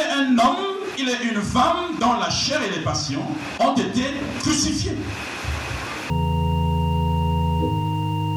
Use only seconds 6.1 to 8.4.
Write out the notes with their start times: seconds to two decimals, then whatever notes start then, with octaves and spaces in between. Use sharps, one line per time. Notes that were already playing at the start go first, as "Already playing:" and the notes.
Already playing: E2 C#3 E3 A#5
7.62 G#2 D#3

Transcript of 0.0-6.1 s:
est un homme, il est une femme dont la chair et les passions ont été crucifiées.